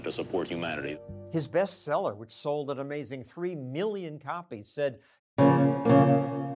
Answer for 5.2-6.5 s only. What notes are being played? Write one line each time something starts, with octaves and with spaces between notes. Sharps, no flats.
C#3 F3 A#3
C#3 F3 A#3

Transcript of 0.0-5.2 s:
to support humanity. His bestseller, which sold an amazing 3 million copies, said